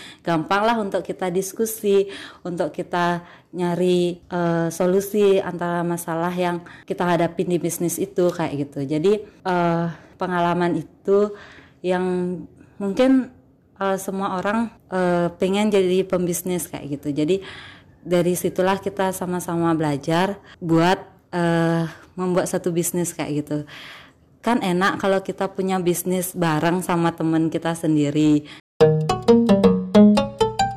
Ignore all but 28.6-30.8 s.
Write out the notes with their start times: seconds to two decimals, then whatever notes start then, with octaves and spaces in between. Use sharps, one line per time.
28.81 D#3
29.10 F#4
29.28 A#3
29.49 G3
29.64 F#2
29.95 G#3
30.17 C#4
30.41 A4
30.60 G5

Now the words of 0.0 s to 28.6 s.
Gampang lah untuk kita diskusi untuk kita nyari uh, solusi antara masalah yang kita hadapin di bisnis itu kayak gitu. Jadi uh, pengalaman itu yang mungkin uh, semua orang uh, pengen jadi pembisnis kayak gitu. Jadi dari situlah kita sama-sama belajar buat uh, membuat satu bisnis kayak gitu. Kan enak kalau kita punya bisnis bareng sama teman kita sendiri